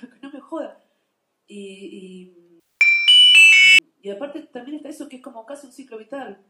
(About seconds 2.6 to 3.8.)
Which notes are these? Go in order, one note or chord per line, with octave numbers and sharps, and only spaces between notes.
D7
F#7
E7
C#7